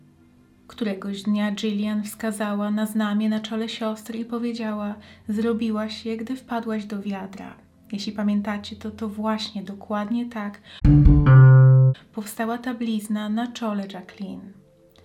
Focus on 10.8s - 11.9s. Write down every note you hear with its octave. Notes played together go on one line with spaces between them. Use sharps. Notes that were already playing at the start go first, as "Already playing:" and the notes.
D3
D3
C3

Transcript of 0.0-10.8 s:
Któregoś dnia Gillian wskazała na znamie na czole siostry i powiedziała: Zrobiłaś je, gdy wpadłaś do wiadra. Jeśli pamiętacie, to to właśnie dokładnie tak